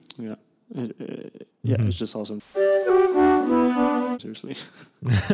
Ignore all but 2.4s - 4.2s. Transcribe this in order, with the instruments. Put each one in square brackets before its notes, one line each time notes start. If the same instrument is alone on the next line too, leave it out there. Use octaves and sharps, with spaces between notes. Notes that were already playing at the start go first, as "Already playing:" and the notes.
[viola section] G4 [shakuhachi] D5
[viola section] F#4 [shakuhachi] B4
[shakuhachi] G4
[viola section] D4 [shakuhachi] F#4
[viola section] B3 [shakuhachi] E4
[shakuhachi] D4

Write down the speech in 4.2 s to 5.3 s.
Seriously.